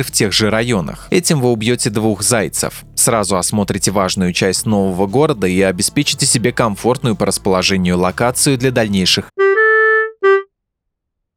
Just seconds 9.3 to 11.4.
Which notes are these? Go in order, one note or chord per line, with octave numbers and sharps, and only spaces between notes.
G4
A4
G4